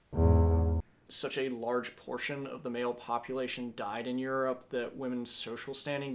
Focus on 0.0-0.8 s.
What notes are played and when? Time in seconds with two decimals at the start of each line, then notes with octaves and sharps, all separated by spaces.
0.14 E2 G#2